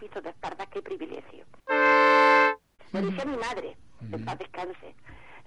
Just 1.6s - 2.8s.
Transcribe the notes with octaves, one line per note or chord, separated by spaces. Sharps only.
D4 A4 C5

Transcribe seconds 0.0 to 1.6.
visto de espaldas, qué privilegio.